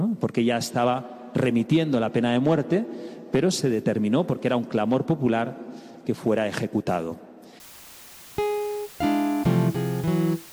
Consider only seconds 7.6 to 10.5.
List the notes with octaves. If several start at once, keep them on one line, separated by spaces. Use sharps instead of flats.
G#4
G#3 D4 E4 F5
C3 E3 F3 G3 A3
C3 F3 G#4
E3 F#3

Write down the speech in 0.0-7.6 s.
porque ya estaba remitiendo la pena de muerte, pero se determinó, porque era un clamor popular, que fuera ejecutado.